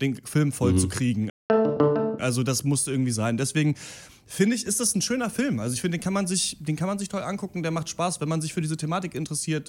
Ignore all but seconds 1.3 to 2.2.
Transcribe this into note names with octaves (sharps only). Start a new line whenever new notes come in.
A3
D3
D3
A3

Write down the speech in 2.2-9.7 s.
Also das musste irgendwie sein. Deswegen finde ich, ist das ein schöner Film. Also ich finde, den kann man sich, den kann man sich toll angucken. Der macht Spaß, wenn man sich für diese Thematik interessiert.